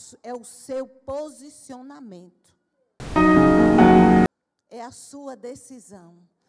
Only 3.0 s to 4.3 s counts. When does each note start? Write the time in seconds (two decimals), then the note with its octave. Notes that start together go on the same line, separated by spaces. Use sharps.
3.16 F#3 D#4 D#5
3.36 C#3
3.57 D#2
3.78 D#2 F#3 F#4
3.99 F#3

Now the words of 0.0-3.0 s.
é o seu posicionamento,